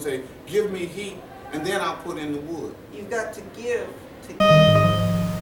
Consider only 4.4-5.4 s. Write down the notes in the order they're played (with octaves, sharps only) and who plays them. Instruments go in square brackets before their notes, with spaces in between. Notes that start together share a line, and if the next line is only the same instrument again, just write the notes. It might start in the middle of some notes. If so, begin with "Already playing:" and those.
Already playing: [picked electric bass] G3 [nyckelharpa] D#5
[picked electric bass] D#3
G#2
F3